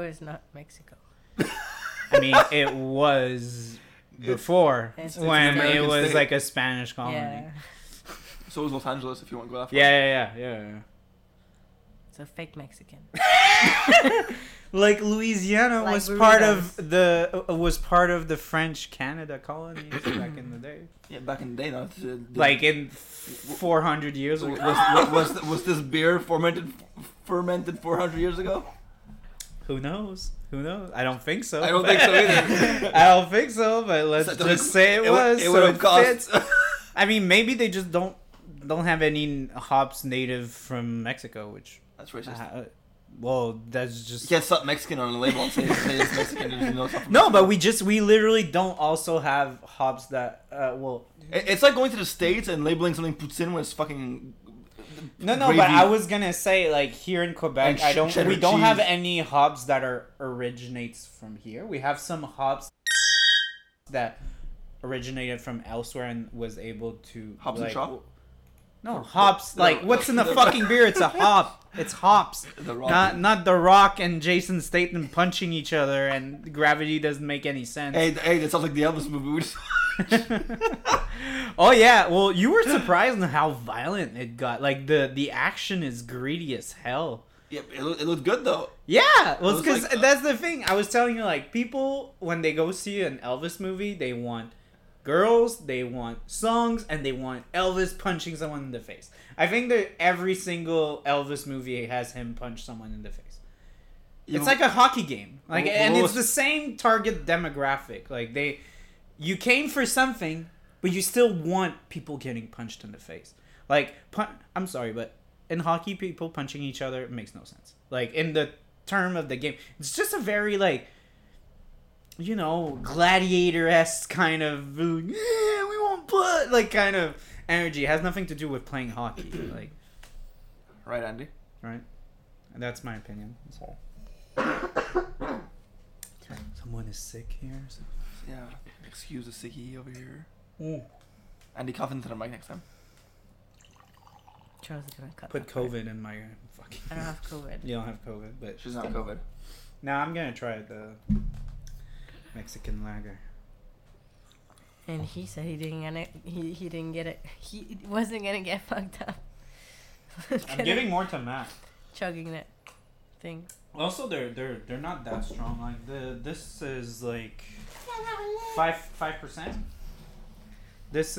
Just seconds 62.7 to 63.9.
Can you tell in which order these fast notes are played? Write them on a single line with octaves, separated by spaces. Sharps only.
A#6 G6 G#6